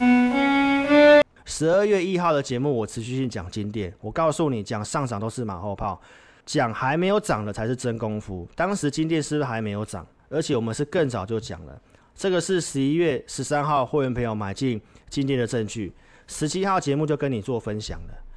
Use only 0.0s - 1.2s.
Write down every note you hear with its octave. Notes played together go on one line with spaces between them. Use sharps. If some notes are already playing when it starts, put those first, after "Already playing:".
Already playing: B3
C#4
D4